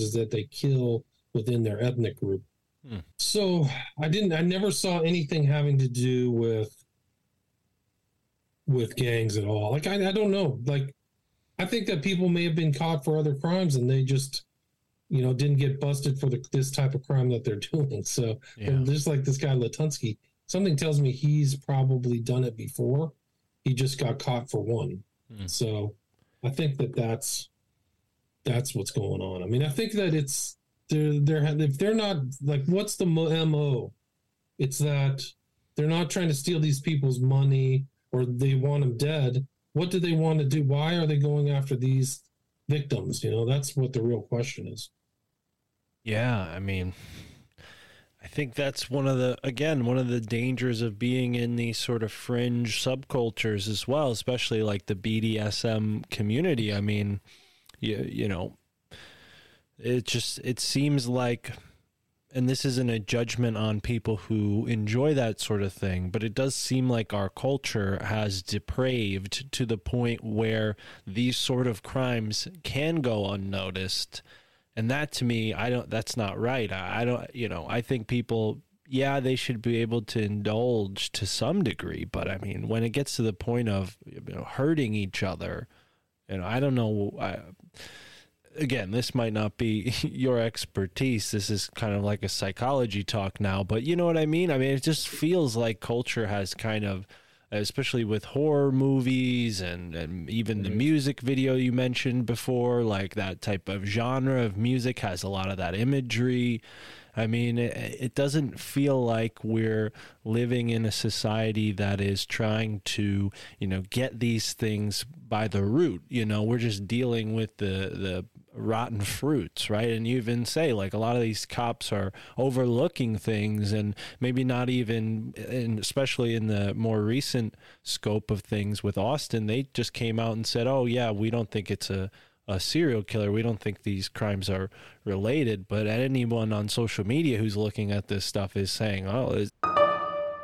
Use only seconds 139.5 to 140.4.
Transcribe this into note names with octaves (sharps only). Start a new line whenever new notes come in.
D#6
D5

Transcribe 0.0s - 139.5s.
Is that they kill within their ethnic group. Hmm. So I didn't. I never saw anything having to do with with gangs at all. Like I, I don't know. Like I think that people may have been caught for other crimes, and they just you know didn't get busted for the, this type of crime that they're doing. So Yeah. just like this guy Latunski, something tells me he's probably done it before. He just got caught for one. Hmm. So I think that that's that's what's going on. I mean, I think that it's they're they're if they're not like what's the mo? It's that they're not trying to steal these people's money or they want them dead. What do they want to do? Why are they going after these victims? You know, that's what the real question is. Yeah, I mean, I think that's one of the again one of the dangers of being in these sort of fringe subcultures as well, especially like the BDSM community. I mean, you you know, it just it seems like and this isn't a judgment on people who enjoy that sort of thing, but it does seem like our culture has depraved to the point where these sort of crimes can go unnoticed. And that to me, I don't, that's not right. I, I don't, you know, I think people, yeah, they should be able to indulge to some degree, but I mean, when it gets to the point of you know, hurting each other, you know, I don't know. I, again, this might not be your expertise. This is kind of like a psychology talk now, but you know what I mean? I mean, it just feels like culture has kind of, especially with horror movies and, and even the mm-hmm. music video you mentioned before, like that type of genre of music has a lot of that imagery. I mean, it, it doesn't feel like we're living in a society that is trying to, you know, get these things by the root. You know, we're just dealing with the the rotten fruits, right? And you even say like a lot of these cops are overlooking things and maybe not even, and especially in the more recent scope of things with Austin, they just came out and said, "Oh yeah, we don't think it's a." A serial killer. We don't think these crimes are related, but anyone on social media who's looking at this stuff is saying, "Oh, it